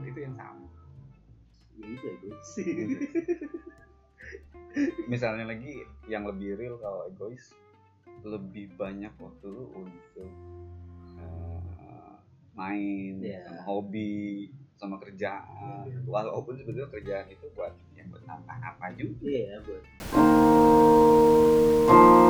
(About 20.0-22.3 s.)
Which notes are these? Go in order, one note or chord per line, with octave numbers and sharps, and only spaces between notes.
D#3 A#3 D#4 C5
F3 A#3 D#4 C5